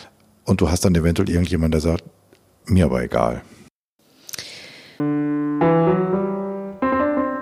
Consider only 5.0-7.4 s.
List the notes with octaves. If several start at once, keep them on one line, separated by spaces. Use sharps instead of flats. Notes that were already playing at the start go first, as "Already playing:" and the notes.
Already playing: D3
E3
F#3
G3
C4
C4
D4
C4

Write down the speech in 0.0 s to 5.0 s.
Und du hast dann eventuell irgendjemand, der sagt, mir aber egal.